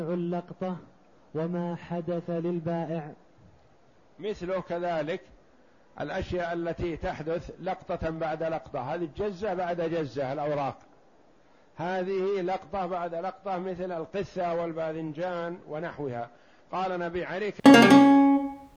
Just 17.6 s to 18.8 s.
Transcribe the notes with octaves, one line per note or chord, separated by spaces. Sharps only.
C#4
A#3
G3
C#4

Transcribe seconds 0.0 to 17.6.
اللقطة وما حدث للبائع. مثله كذلك الأشياء التي تحدث لقطة بعد لقطة. هذه جزة بعد جزة الأوراق. هذه لقطة بعد لقطة مثل القثة والباذنجان ونحوها. قال نبي عليك